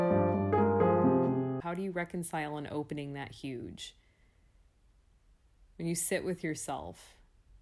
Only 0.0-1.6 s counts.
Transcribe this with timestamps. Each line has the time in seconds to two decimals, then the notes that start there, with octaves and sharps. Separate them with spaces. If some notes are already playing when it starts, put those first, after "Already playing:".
Already playing: F3 D5
0.10 G2
0.34 G2
0.53 G#4
0.58 G#3 A#4
0.80 F3 G#4
1.04 C3
1.27 C3